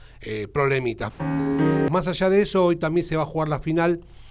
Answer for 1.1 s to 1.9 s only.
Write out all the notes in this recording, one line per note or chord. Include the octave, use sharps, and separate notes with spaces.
D#2 C#4
G#4
D#3 F#3 D#4 A#4
G#4